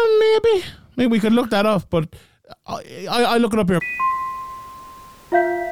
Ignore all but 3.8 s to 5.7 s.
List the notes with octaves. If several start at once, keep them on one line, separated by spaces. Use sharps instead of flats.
B6 D#7
C6
F4 E5 F5 G6 B6